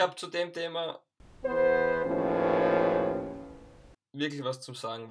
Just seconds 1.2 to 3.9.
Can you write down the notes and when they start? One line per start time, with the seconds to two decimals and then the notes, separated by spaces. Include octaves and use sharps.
1.44 E2 B3 C5
2.05 D#2 A2 F3 C#4 B4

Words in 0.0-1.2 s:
habe zu dem Thema